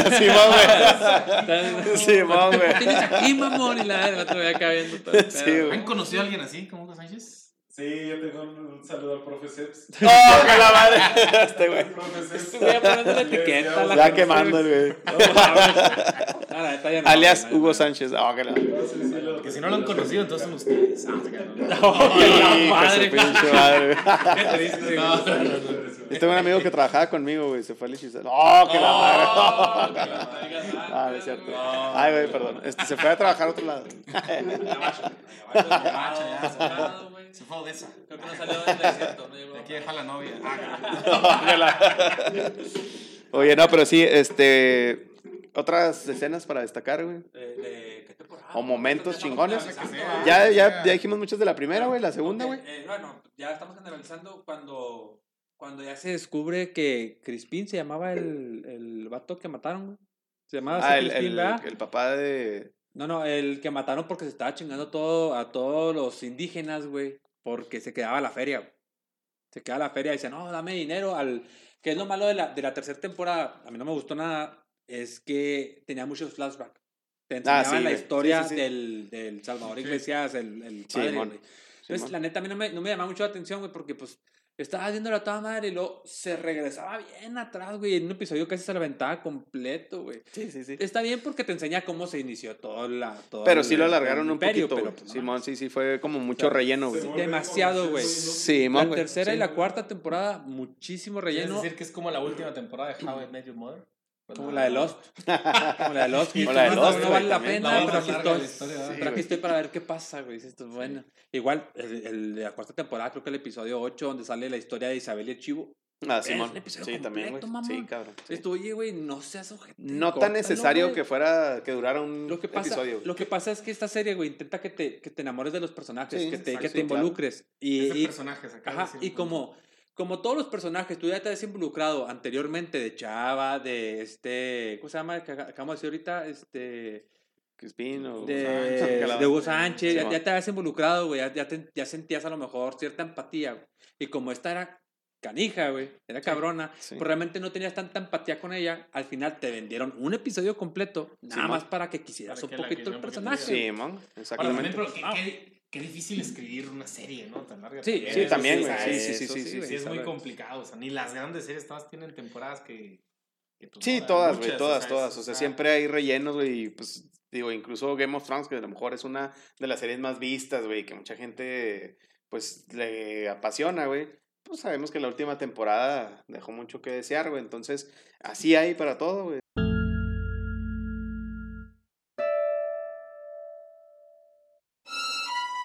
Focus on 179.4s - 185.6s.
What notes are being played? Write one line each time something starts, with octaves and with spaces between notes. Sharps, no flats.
A1 F2 A3 F6 G#6
D5 E5
E6 F6
B5